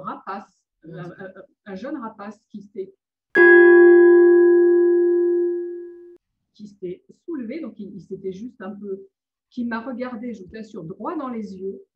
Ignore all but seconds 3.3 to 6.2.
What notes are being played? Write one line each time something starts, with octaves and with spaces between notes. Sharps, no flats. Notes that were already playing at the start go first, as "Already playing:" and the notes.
F4 G4 G#6